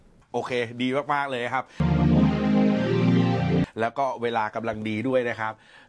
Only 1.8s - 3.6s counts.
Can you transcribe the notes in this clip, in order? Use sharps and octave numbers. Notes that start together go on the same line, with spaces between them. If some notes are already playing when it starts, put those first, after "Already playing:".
Already playing: D#2 D3 F3 A#3
D#3 G#3 C4
A#2 F3 C4 G4
F2 D3